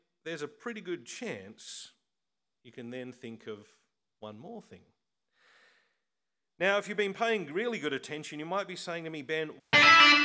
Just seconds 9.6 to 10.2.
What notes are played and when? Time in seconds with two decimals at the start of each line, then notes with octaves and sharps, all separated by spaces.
9.74 D4
9.82 E4
10.00 D4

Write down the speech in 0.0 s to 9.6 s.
there's a pretty good chance you can then think of one more thing. Now, if you've been paying really good attention, you might be saying to me, Ben,